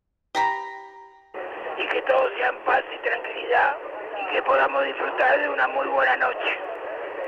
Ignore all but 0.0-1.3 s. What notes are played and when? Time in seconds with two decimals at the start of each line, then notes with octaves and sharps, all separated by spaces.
0.35 G4 A#5 B5